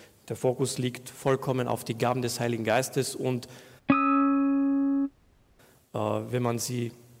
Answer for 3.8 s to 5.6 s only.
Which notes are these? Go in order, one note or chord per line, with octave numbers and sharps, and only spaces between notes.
C#4 D#6 E6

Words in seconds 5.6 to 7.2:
äh, wenn, man sie,